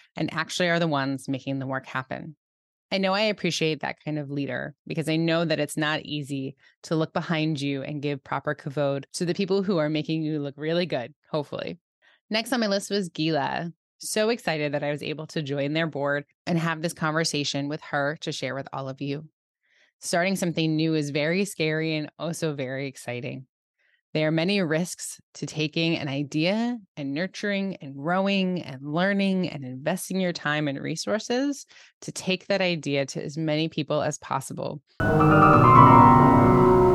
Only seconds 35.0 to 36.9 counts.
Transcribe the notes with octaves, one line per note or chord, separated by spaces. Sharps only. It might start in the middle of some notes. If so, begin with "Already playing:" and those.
Already playing: G1 G#2 G3 E6 F#6
D#3
D6 E6
G3 D#6 F6
D6 E6
B2 D6 E6
C6 D6
C#2 B5 C#6
A#5 C6
B2
C#2
F#3
F#3